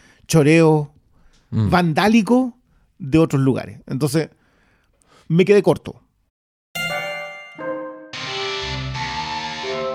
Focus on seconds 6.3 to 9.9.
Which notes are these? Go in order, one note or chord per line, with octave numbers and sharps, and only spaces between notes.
F5
D5 F#5 G5
D#4 C5
C3 D#3
D4 E4 G4
C2
D#2 A5
G4 C5 E5